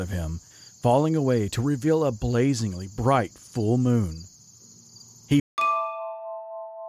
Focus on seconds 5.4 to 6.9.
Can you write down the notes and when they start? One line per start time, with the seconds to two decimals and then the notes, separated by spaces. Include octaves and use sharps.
5.58 E5 A5 C6 D6 D#7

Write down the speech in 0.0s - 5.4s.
of him, falling away to reveal a blazingly bright full moon. He